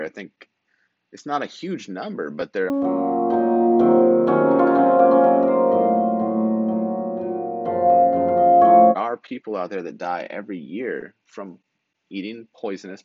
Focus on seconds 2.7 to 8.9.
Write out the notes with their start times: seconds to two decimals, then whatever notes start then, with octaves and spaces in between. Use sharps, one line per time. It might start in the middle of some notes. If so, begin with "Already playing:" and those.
Already playing: C#4
2.82 A#2 F#3
3.30 A#2 F#3 D#4
3.79 C3 D#3 F#3
4.27 C3 D#3 F#3 C#4
4.51 D#4
4.59 F4
4.67 D#4
4.75 C3 F#3 C#4
4.99 A#3
5.11 C#4
5.24 C3 F#3 D#4
5.43 A#4
5.48 C5
5.71 A2 F#3 D#5
6.19 A2 F#3
6.68 A#2 F#3
7.17 A#2 F#3
7.65 F#2 C#3 F3 F5
7.90 D#5
8.13 F#2 C#3 F3 F5
8.28 F5
8.37 D#5
8.61 A2 F3 C#5